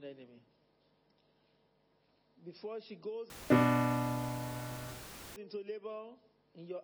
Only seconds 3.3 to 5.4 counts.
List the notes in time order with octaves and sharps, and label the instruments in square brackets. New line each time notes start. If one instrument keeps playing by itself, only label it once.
[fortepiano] B2 D4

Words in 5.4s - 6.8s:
into labor, in your